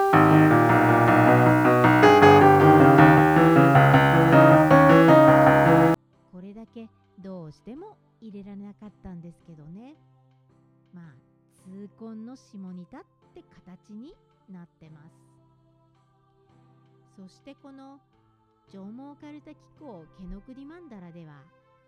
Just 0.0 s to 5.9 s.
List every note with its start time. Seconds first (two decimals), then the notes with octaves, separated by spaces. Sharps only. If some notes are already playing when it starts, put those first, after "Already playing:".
Already playing: G4
0.13 G#1
0.31 D#3
0.51 A#2
0.69 B1
0.88 A#2
1.08 B1
1.27 B2
1.46 B1
1.65 B2
1.84 B1
2.03 G2 G#4
2.22 G1 G#4
2.41 G1 G4
2.60 D#3 G4
2.80 C#3
2.98 D#2
3.17 D#2
3.36 E3
3.56 C#3
3.75 C#2
3.94 C#2
4.13 E3
4.32 C#3 D#4
4.51 D#2
4.71 D#2 C#4
4.89 E3
5.08 C#3 D#4
5.27 C#2
5.46 C#2
5.66 E3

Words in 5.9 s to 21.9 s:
これだけどうしても入れられなかったんですけどね。まあ痛恨の下仁田って形になってます。そしてこの上毛かるた紀行毛の国曼荼羅では